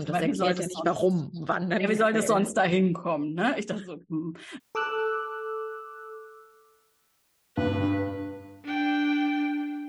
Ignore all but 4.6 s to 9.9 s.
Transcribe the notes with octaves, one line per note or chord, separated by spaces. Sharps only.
A4 D6 E6 F#6
G2 B4
D4 G5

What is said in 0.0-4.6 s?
stimmt. Das wie soll erklärt ja das nicht, warum wandern. Ja, wie soll das sonst da hinkommen, ne? Ich dachte so, hm.